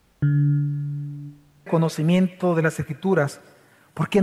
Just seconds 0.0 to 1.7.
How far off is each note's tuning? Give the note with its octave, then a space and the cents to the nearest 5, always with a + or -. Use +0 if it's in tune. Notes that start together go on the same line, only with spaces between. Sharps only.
D3 -25